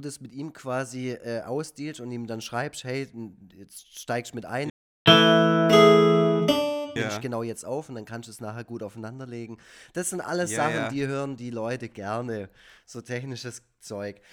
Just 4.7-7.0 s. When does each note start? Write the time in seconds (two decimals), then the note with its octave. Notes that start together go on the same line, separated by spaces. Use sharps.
5.07 E3 A3
5.70 A3 G#4
6.48 D4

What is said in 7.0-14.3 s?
Ja. nimmst genau jetzt auf und dann kannst du es nachher gut aufeinanderlegen. Das sind alles Ja, Sachen, ja. die hören die Leute gerne, so technisches Zeug.